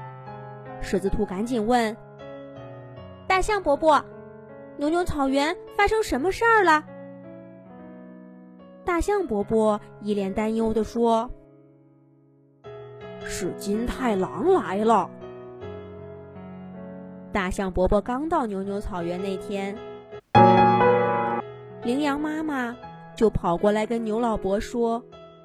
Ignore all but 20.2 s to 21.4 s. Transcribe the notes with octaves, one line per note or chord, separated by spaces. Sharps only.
A#2 F#3 G#5
G#5
B4